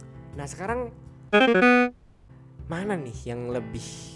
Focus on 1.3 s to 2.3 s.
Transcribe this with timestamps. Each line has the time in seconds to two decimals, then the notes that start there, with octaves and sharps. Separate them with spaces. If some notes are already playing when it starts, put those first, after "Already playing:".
1.33 G#3
1.40 C4
1.47 A#3
1.54 F#3
1.61 B3